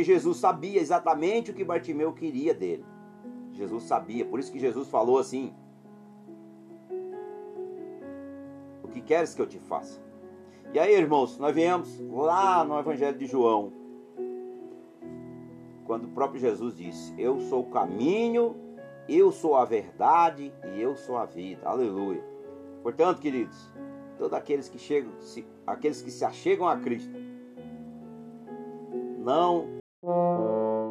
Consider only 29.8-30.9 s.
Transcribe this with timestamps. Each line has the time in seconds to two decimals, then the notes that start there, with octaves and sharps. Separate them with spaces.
30.05 F3
30.36 A2